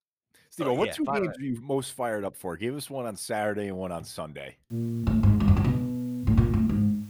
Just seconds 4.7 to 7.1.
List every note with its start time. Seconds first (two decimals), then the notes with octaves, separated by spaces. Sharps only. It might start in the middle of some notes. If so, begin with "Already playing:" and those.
Already playing: A#2
5.07 A2
5.23 G#2
5.40 G2
5.48 F2
5.57 G2
5.64 B2
6.27 A2
6.37 A#2
6.54 A2
6.69 G#2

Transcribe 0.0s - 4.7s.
Steve, Oh, what yeah, two games are you most fired up for? Give us one on Saturday and one on Sunday.